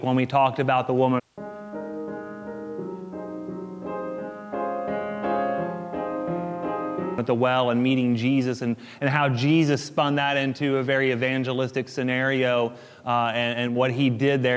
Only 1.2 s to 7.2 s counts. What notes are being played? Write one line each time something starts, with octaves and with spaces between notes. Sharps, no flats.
G#3
D#4 A#4
G#3
D#4 A#4
F#3
C4 D#4 G#4 C5
F#3
C4 D#4 G#4 C5
G#3
C#4 F4 G#4 C5
G#3
C#4 F4 G#4 C5
F3
C4 D#4 G#4
F3
C4 D#4 G#4
F#3